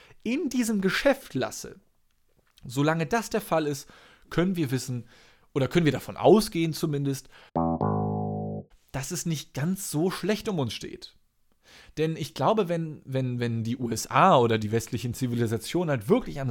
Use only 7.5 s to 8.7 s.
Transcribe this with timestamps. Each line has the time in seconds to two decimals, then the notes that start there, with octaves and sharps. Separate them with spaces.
7.56 E2
7.81 G#1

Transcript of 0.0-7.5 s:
in diesem Geschäft lasse. Solange das der Fall ist, können wir wissen, oder können wir davon ausgehen zumindest,